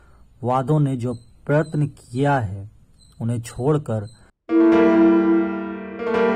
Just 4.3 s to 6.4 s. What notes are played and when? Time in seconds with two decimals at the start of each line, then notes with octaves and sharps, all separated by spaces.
4.49 A#3 E4
4.60 A3
4.72 G3 A#3
5.99 A#3
6.07 A3
6.14 G3 A#3